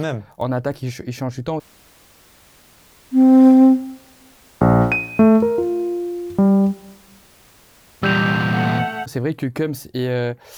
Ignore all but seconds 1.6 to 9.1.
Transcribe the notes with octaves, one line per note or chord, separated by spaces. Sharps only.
C4
A#1
D#7
A3
A#4
F4
G3
E2 A#2 G3 E6 G6 F7
A3 F#5